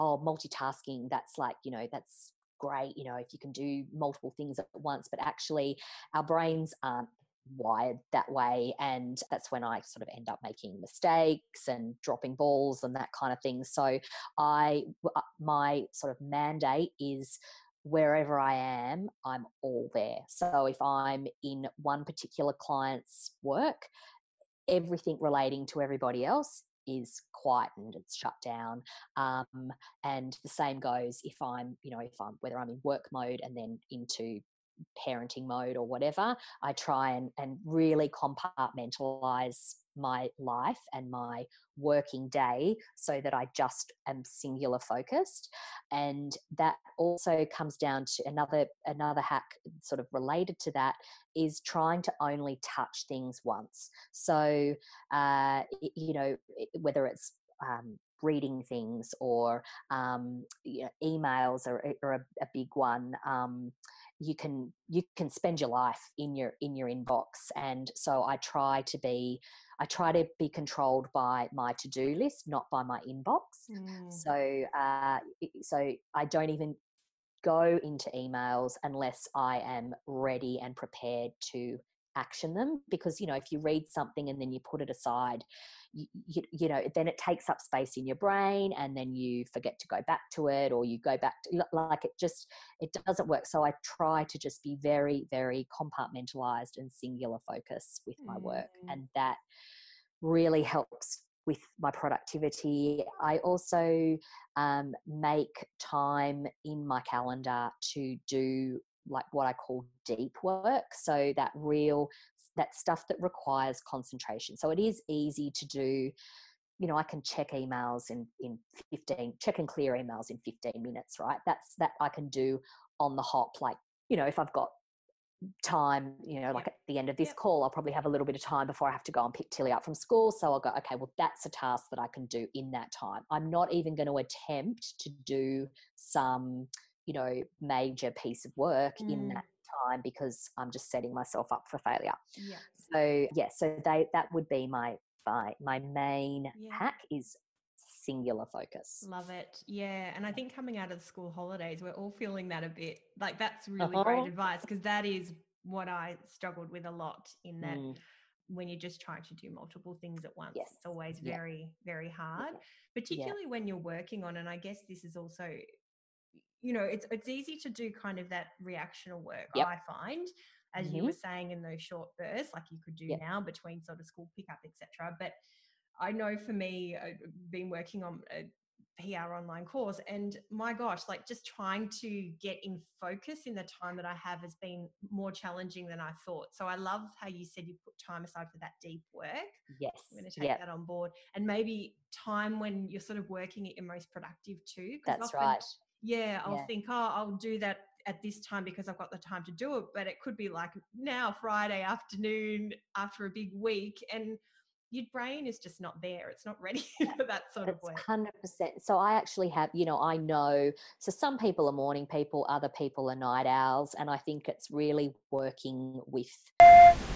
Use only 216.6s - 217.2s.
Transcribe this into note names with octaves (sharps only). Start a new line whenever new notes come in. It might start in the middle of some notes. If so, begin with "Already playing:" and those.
Already playing: F5